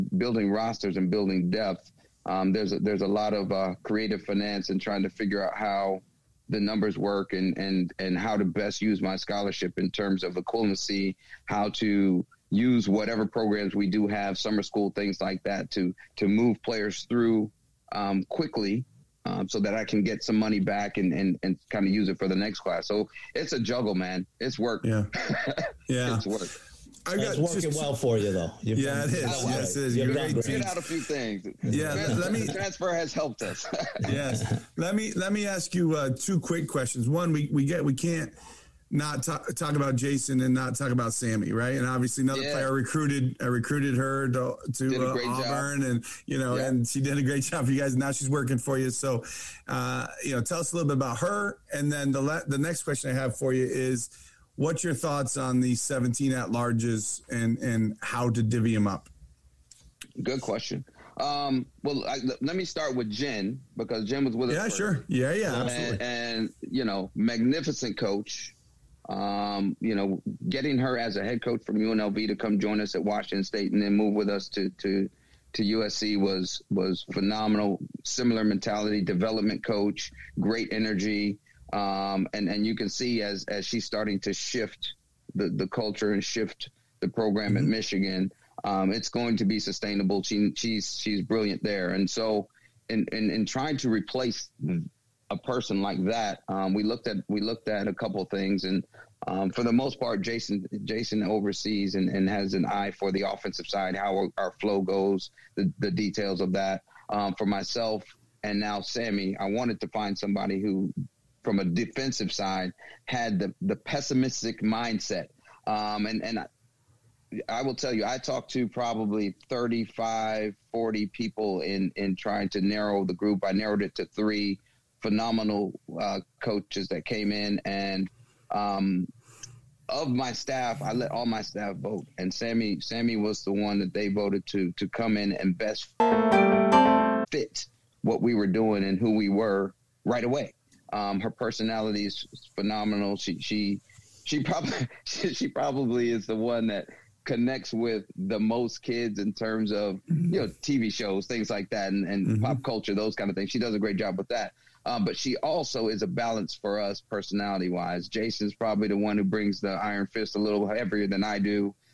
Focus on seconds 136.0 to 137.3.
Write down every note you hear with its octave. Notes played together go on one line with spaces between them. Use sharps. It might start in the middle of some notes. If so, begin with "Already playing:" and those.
Already playing: A#3 C5 E5 A5
A3
G3 D5 G5 D6
A3
C4 D5 A5 C6
A3
C4